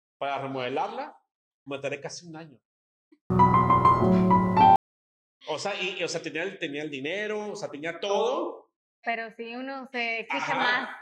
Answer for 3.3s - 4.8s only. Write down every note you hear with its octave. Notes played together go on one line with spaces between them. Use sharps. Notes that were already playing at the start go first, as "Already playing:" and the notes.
Already playing: E2 B2 F#3
B5
C6
C6
C6
A2 F#3
B5
A5
G5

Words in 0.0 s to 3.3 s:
para remodelarla, me tardé casi un año.